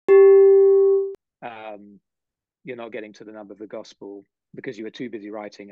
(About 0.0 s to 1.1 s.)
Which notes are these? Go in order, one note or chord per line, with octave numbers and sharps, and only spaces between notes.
G4